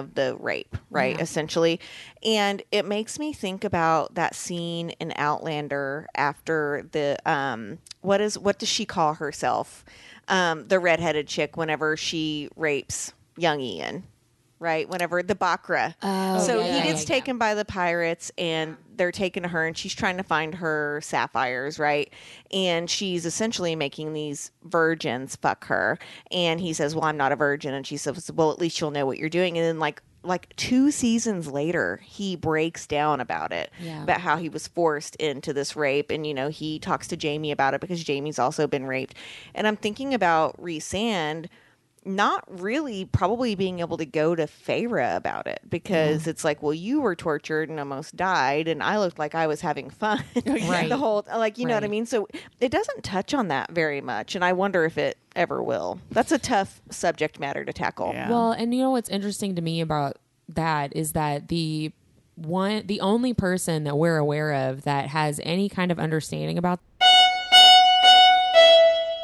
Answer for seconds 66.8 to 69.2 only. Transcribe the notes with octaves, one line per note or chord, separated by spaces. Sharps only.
F#5
F#5
F#5
E5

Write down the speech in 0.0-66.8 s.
of the rape, right? Yeah. Essentially. And it makes me think about that scene in Outlander after the um what is what does she call herself? Um the redheaded chick whenever she rapes young Ian. Right, whenever the Bakra. Oh, so yeah, he yeah, gets yeah, yeah. taken by the pirates and they're taking her and she's trying to find her sapphires, right? And she's essentially making these virgins fuck her. And he says, Well, I'm not a virgin. And she says, Well, at least you'll know what you're doing. And then like like two seasons later, he breaks down about it. Yeah. About how he was forced into this rape. And, you know, he talks to Jamie about it because Jamie's also been raped. And I'm thinking about Rhys and not really probably being able to go to Feyre about it because it's like, well, you were tortured and almost died, and I looked like I was having fun. Oh, right. the whole, like, you know what I mean? So it doesn't touch on that very much, and I wonder if it ever will. That's a tough subject matter to tackle. Yeah. Well, and you know what's interesting to me about that is that the one the only person that we're aware of that has any kind of understanding about